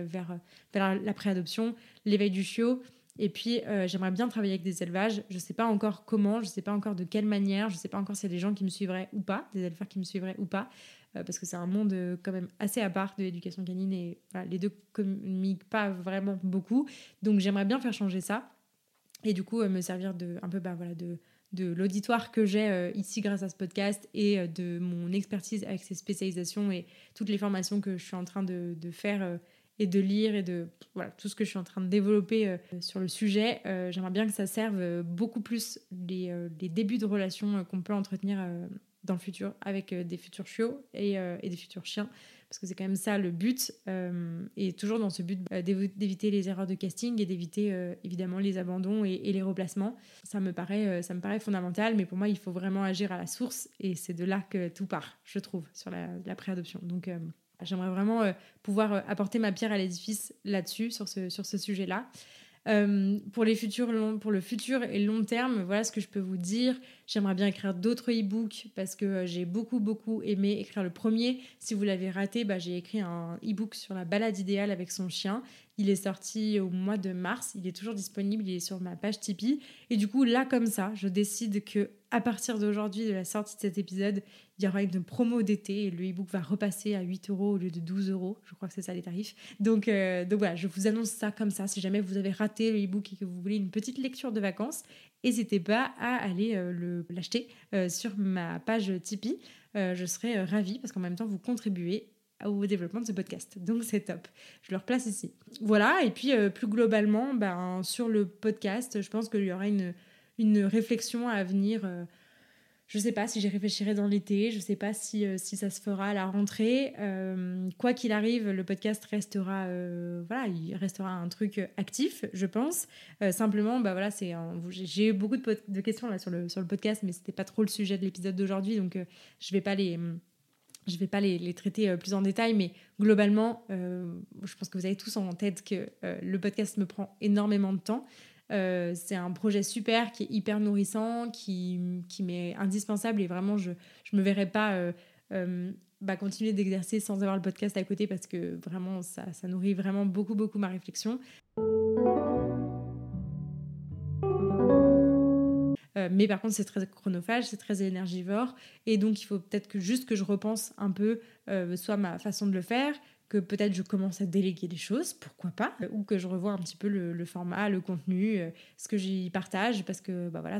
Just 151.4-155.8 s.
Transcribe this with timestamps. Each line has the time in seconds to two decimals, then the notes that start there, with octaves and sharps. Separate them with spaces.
151.57 F#2 E3 A3 A4
151.97 B3 B4
152.06 F#4 F#5
152.16 D4 D5
152.26 B3 B4
152.36 C#2 B2 F#3
153.13 E2 D3 F#3
153.91 F#2 D3 F#3
154.23 G4
154.30 F#4
154.40 G3 G4
154.50 G3 G4
154.59 B3 B4
154.69 D2 D3 F#3 C#4 C#5
155.48 E2 D3 F#3